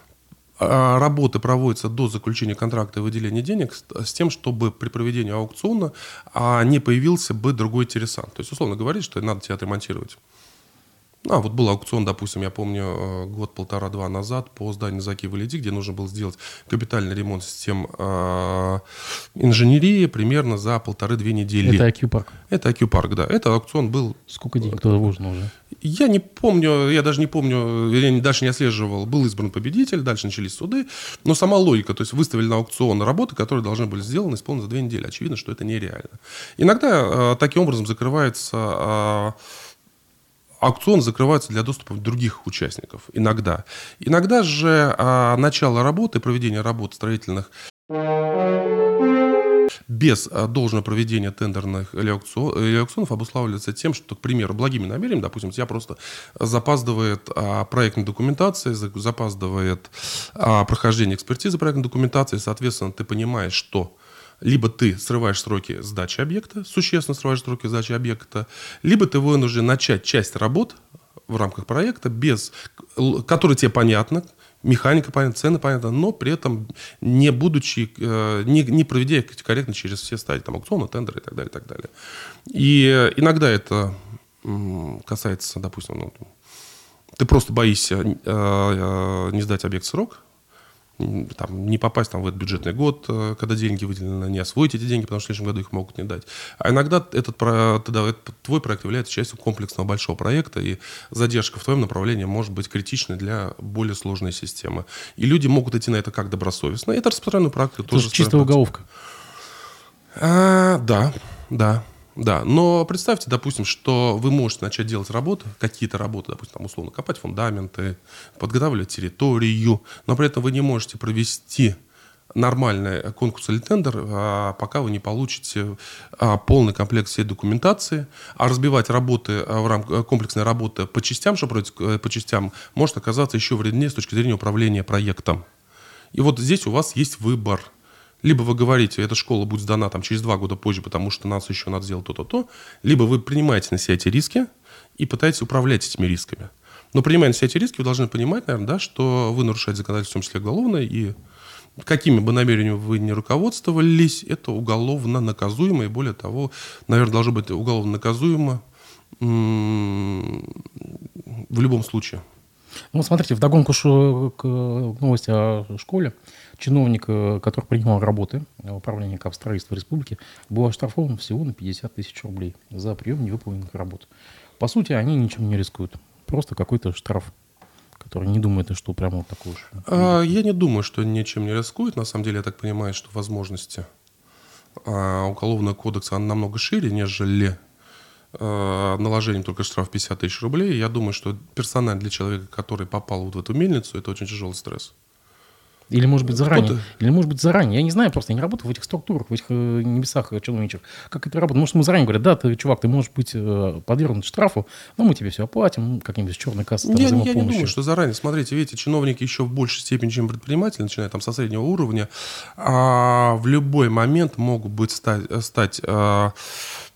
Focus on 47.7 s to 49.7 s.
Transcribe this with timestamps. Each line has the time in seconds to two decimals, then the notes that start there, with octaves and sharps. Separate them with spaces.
47.91 D#3
48.34 F#3
48.65 A4
49.00 C4
49.32 G#4